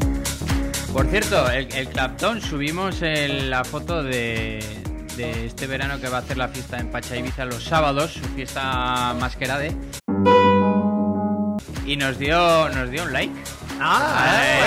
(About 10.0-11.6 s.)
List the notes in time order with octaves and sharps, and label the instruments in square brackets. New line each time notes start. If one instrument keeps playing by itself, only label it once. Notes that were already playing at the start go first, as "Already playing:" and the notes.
[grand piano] G2
[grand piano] G2 [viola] B4
[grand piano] G2
G#3
G#3
G2
G#3
G#3